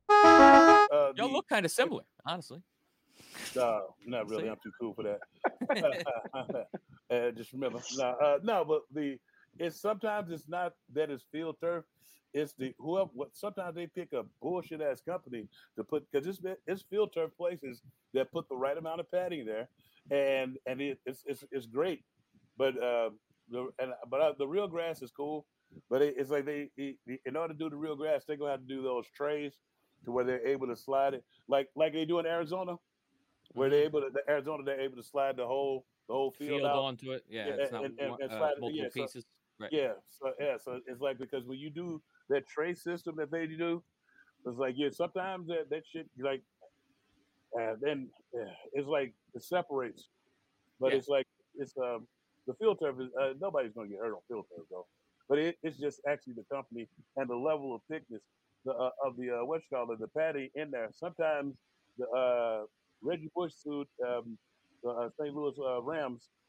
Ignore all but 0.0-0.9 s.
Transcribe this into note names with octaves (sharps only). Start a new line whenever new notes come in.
G#4
E4
C#4
E4
G#4